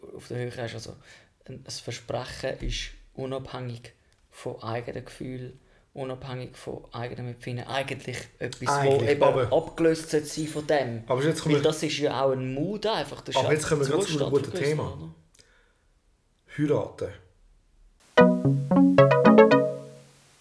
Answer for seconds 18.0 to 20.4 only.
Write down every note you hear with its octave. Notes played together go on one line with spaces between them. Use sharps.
F#3 B3 B4 D#5
C#3
F#3 C#4
C#3 C#5 E5
B4 D#5
F#3 A3 C#4 B4 D#5
A4 C#5
C#3 B4 D#5